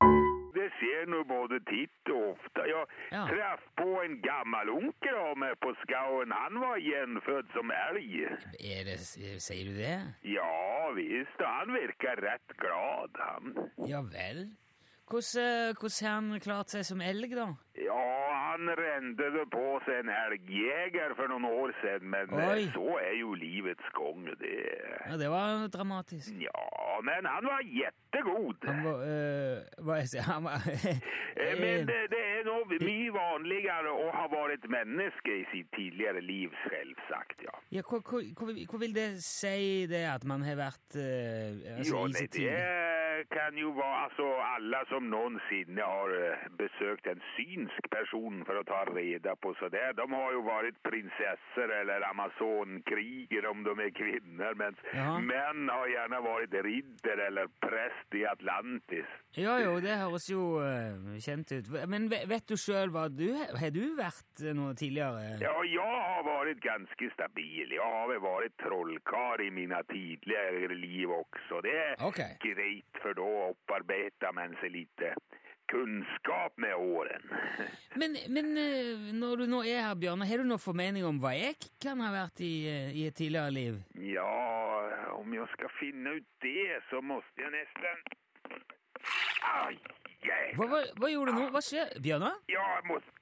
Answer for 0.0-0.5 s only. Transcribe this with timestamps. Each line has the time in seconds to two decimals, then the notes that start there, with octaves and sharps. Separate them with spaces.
0.01 D2 B5